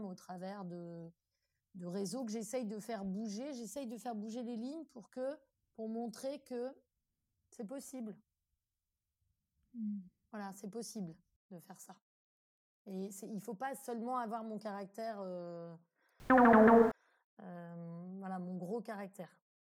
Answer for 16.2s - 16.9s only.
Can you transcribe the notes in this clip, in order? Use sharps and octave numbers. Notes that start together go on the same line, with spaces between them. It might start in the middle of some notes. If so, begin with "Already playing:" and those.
C4
B3
A#3
A3
A#3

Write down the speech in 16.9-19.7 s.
voilà, mon gros caractère.